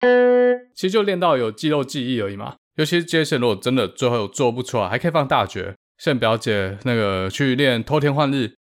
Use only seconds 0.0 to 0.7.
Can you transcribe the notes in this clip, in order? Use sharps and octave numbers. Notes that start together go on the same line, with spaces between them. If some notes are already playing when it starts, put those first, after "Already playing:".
B3